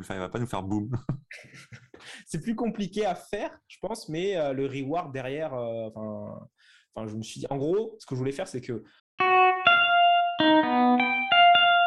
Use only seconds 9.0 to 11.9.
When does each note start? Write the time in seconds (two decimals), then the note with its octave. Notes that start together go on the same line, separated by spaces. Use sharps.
9.20 F#4
9.67 F5
10.40 D#4
10.63 B3
11.00 G5
11.32 F5
11.55 F5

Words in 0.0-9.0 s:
le faire, il va pas nous faire boum. c'est plus compliqué à faire, je pense, mais le reward derrière, enfin, je me suis dit, en gros, ce que je voulais faire, c'est que